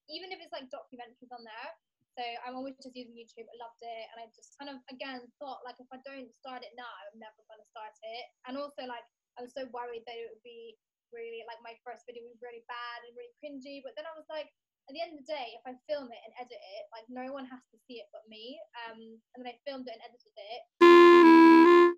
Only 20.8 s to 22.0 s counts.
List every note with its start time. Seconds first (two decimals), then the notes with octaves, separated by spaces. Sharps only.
20.82 F4
21.23 E4
21.65 F4